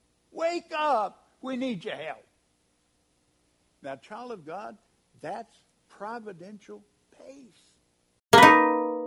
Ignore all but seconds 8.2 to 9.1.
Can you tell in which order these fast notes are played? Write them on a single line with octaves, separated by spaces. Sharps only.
A#3 B4 D#4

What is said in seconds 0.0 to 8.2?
Wake up. We need your help. Now, child of God, that's providential pace.